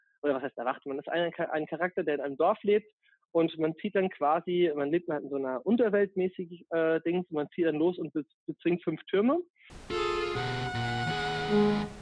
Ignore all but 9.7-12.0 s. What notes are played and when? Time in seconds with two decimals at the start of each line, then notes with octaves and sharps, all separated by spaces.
9.91 F4 G#4 A4
10.36 B2 G4 F#5
10.74 A#2
11.07 D#2 G#4
11.50 G#3